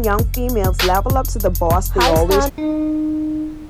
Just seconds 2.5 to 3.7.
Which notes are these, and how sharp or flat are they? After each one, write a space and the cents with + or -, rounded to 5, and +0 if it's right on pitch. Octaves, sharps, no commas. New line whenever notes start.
D#4 -20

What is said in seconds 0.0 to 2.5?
young females level up to the boss they High always